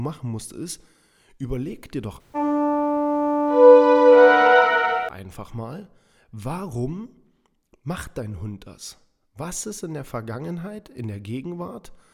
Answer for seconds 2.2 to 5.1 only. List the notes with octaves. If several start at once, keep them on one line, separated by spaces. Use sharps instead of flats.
D4
B4
A#4 E5 F#5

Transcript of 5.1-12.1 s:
einfach mal, warum macht dein Hund das? Was ist in der Vergangenheit, in der Gegenwart?